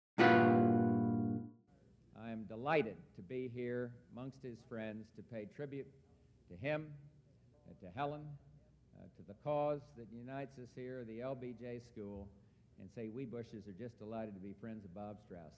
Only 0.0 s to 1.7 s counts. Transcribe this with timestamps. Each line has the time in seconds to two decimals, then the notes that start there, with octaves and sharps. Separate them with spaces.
0.18 G2 A#2 F4 F#4 B4